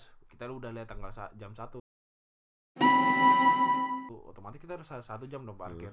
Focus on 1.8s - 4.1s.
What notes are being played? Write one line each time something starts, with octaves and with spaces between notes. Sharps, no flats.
C4 B5